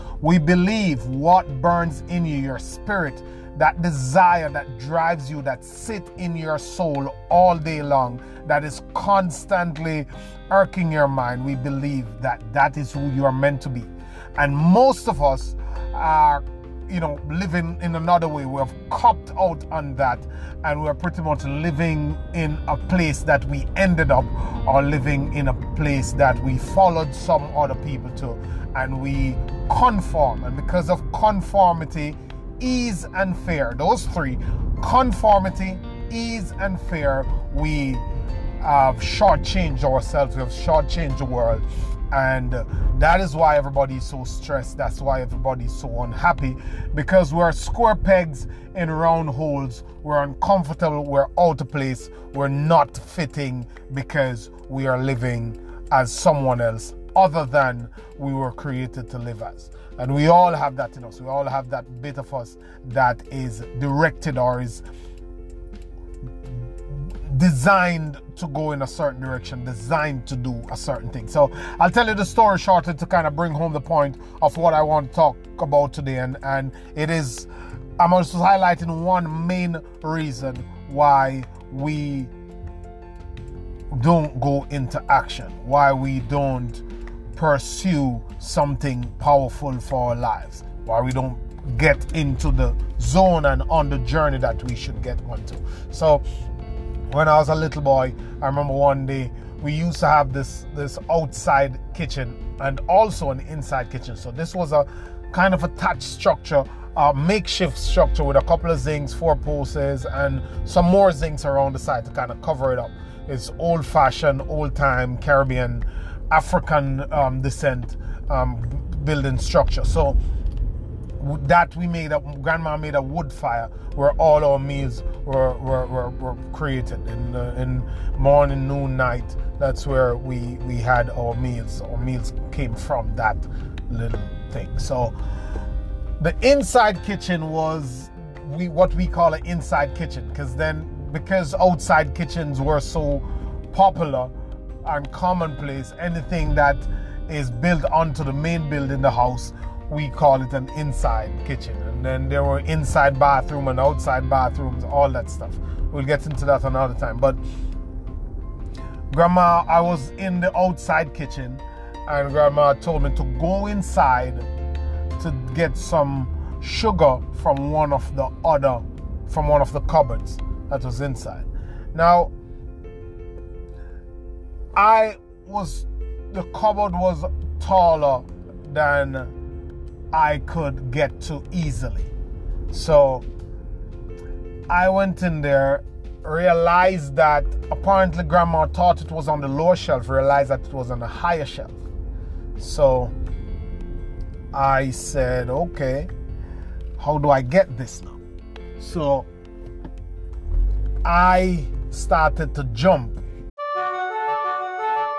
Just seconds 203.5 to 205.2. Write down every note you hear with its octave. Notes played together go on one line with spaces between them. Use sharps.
D5
F#4
F#5
A4
D5
F#4
F#5
A4
D5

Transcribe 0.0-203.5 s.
We believe what burns in you, your spirit, that desire that drives you, that sit in your soul all day long, that is constantly irking your mind. We believe that that is who you are meant to be. And most of us are you know, living in another way. We have copped out on that and we're pretty much living in a place that we ended up or living in a place that we followed some other people to and we conform. And because of conformity, ease and fear, those three conformity, ease, and fear we have shortchanged ourselves, we have shortchanged the world and that is why everybody is so stressed. That's why everybody is so unhappy because we're square pegs in round holes. We're uncomfortable. We're out of place. We're not fitting because we are living as someone else other than we were created to live as. And we all have that in us. We all have that bit of us that is directed or is designed to go in a certain direction, designed to do a certain thing. So I'll tell you the story shortly to kind of bring home the point of what I want to talk about today. And, and it is, I'm also highlighting one main reason why we don't go into action, why we don't pursue something powerful for our lives, why we don't get into the zone and on the journey that we should get onto. So when I was a little boy, I remember one day we used to have this this outside kitchen and also an inside kitchen. So this was a kind of attached structure, a makeshift structure with a couple of zincs, four posts, and some more zincs around the side to kind of cover it up. It's old-fashioned, old-time Caribbean, African um, descent um, building structure. So that we made up grandma made a wood fire where all our meals were were, were, were created. In uh, in morning noon night that's where we we had our meals our meals came from that little thing. So the inside kitchen was we what we call an inside kitchen because then because outside kitchens were so popular and commonplace anything that is built onto the main building the house we call it an inside kitchen. And then there were inside bathroom and outside bathrooms, all that stuff. We'll get into that another time. But grandma, I was in the outside kitchen and grandma told me to go inside to get some sugar from one of the other from one of the cupboards that was inside. Now I was the cupboard was taller than I could get to easily. So I went in there, realized that apparently grandma thought it was on the lower shelf, realized that it was on the higher shelf. So I said, okay, how do I get this now? So I started to jump